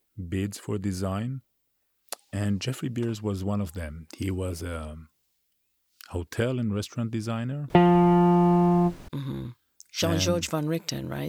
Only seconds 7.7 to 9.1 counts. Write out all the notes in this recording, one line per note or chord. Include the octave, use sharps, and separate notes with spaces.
F3